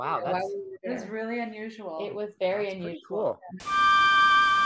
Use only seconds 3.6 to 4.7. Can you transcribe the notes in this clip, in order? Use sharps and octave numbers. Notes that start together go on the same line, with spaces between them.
D6 G6